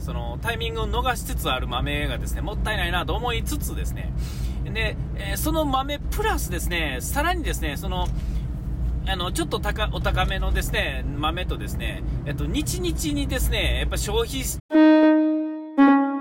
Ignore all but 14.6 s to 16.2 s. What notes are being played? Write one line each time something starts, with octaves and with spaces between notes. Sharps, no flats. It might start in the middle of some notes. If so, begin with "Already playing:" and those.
D#4
C#4